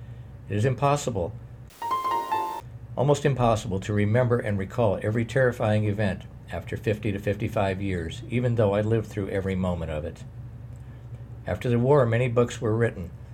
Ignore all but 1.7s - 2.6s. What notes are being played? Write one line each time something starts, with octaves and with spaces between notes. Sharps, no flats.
A#5
C6
C6
A#5
A5